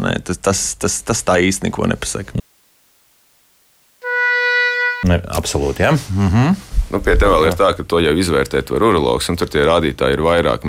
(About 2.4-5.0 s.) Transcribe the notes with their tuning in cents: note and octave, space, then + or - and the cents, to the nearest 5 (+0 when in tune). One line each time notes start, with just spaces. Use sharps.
B4 -15